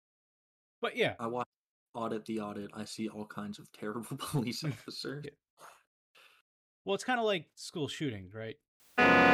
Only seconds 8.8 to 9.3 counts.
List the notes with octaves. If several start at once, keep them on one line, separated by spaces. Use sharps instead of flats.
F#2 C#3 F3 G#3 B3